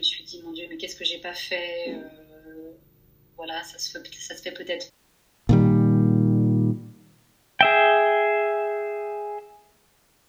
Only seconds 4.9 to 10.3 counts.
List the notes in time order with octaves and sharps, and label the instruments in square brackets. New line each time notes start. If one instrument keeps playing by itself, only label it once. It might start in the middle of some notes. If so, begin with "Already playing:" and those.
[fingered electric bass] A#2 D#3 G3
[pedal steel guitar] G#4 E5 G5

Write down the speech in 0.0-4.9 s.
me suis dit, mon Dieu, mais qu'est-ce que j'ai pas fait voilà, ça se fait, ça se fait peut-être